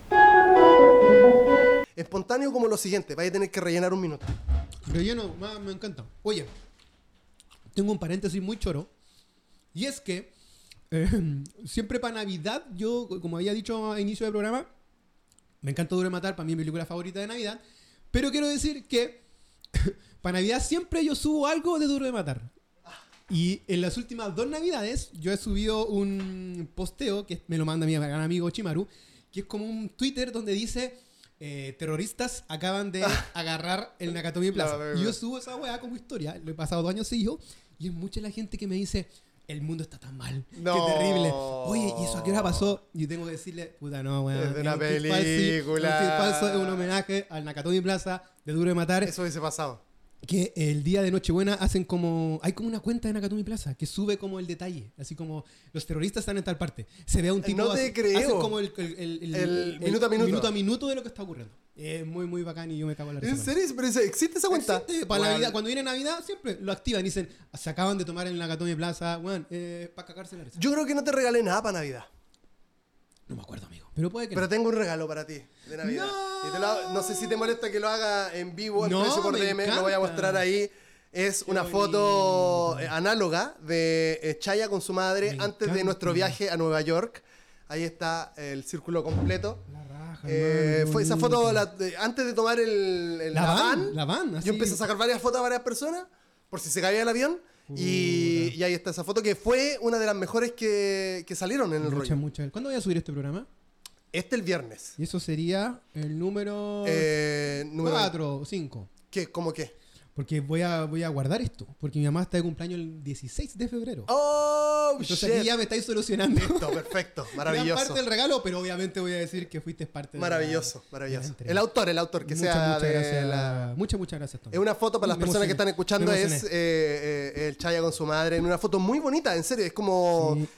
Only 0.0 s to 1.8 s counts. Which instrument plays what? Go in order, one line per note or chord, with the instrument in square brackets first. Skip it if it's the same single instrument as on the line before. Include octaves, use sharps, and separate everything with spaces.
[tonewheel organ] F#4 [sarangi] G#4
[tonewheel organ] F#4
F#4
[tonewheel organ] E4 [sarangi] B4
[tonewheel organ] C#4
[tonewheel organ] G#3 [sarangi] B4
[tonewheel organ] B3
[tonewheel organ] C#4 [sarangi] B4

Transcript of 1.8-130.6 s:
Espontáneo como lo siguiente, vaya a tener que rellenar un minuto. Relleno, me encanta. Oye, tengo un paréntesis muy choro. Y es que eh, siempre para Navidad, yo, como había dicho a inicio del programa, me encanta Duro de Matar, para mí mi película favorita de Navidad. Pero quiero decir que para Navidad siempre yo subo algo de Duro de Matar. Y en las últimas dos Navidades yo he subido un posteo que me lo manda mi gran amigo Chimaru, que es como un Twitter donde dice eh, terroristas acaban de agarrar el Nakatomi Plaza. Y yo subo esa weá como historia, lo he pasado dos años seguidos, y es mucha la gente que me dice, el mundo está tan mal, No. qué terrible. Oye, ¿y eso a qué hora pasó? Y yo tengo que decirle, puta no, weón. Es de una película. un tweet falso es un homenaje al Nakatomi Plaza de Duro de Matar Eso hubiese pasado. Que el día de Nochebuena hacen como. Hay como una cuenta de Nakatomi Plaza que sube como el detalle. Así como los terroristas están en tal parte. Se ve a un tipo. No te hace- creo. hacen como el, el, el- El minuto a minuto. minuto a minuto de lo que está ocurriendo. Es muy, muy bacán y yo me cago en la risa. ¿En serio? ¿Pero existe esa cuenta? Existe, para Weón. Navidad, cuando viene Navidad, siempre lo activan. Dicen, se acaban de tomar en Nakatomi Plaza. Bueno, eh, para cagarse la risa. Yo creo que no te regalé nada para Navidad. No me acuerdo, amigo. Pero puede que Pero no. tengo un regalo para ti de Navidad. No. Y te lo hago- no sé si te molesta que lo haga en vivo, en No, por DM, lo voy a encanta. mostrar ahí. Es una Qué foto bonito. eh, análoga de eh, Chaya con su madre Me antes de encanta. nuestro viaje a Nueva York. Ahí está el círculo completo. La raja, Eh, qué fue esa foto la- de- antes de tomar el, el- La la, van, van. la van, así. Yo empecé a sacar varias fotos a varias personas por si se caía el avión. Y, y ahí está esa foto que fue una de las mejores que, que salieron en el Mucha, rollo. mucha. ¿Cuándo voy a subir este programa? Este el viernes. Y eso sería el número Eh, número 4 o 5. ¿Qué? ¿Cómo qué? Porque voy a, voy a guardar esto. Porque mi mamá está de cumpleaños el 16 de febrero. ¡Oh, Entonces shit! aquí ya me estáis solucionando. Listo, perfecto. Gran Maravilloso. parte del regalo, pero obviamente voy a decir que fuiste parte de la- Maravilloso, de la maravilloso. El autor, el autor, que Muchas, sea muchas de gracias. la... Muchas, muchas gracias, Tommy. Es una foto para las Me personas que están escuchando, es eh, eh, el Chaya con su madre, en una foto muy bonita, en serio, es como, Sí.